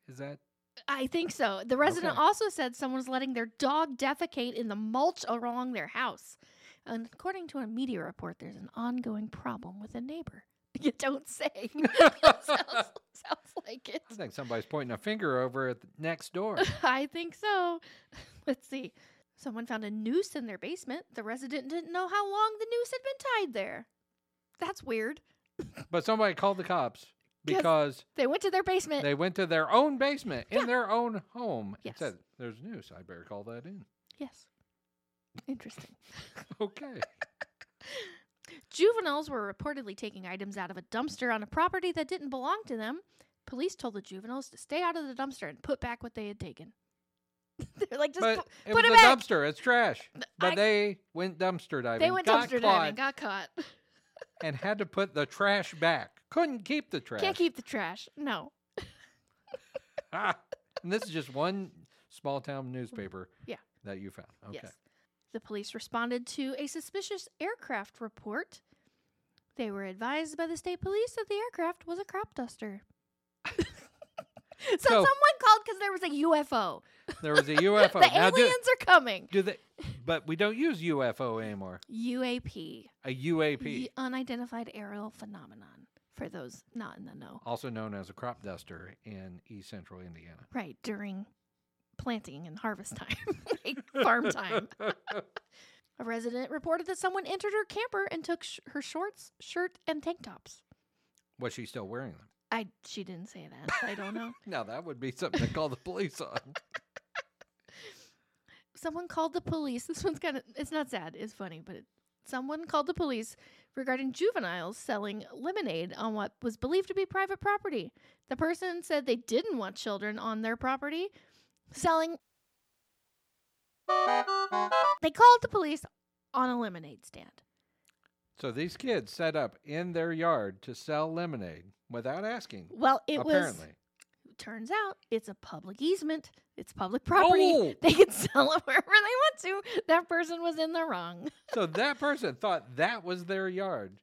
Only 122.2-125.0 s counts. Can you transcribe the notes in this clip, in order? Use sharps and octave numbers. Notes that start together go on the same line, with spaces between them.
F#4 D5 D#5
B3 G#4 D#5 F#5 G5
G4 F#6
G#3 F#4 F#5
C5 E5 G#5 F#6
D5 B5